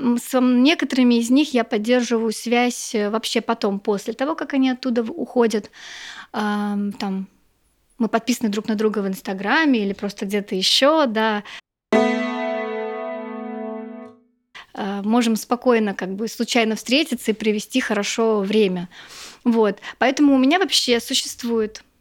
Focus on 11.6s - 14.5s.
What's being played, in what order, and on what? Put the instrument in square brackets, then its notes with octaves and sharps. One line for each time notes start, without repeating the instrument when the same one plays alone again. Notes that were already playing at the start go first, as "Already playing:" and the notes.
[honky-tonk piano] A3 B3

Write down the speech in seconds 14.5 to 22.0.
а, можем спокойно как бы случайно встретиться и провести хорошо время. Вот. Поэтому у меня вообще существует